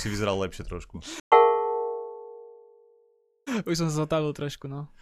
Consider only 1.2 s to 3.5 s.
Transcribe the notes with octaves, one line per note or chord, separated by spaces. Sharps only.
G#4 A#4 E5 F#5 A5 C#6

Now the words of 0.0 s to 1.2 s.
si vyzeral lepšie trošku.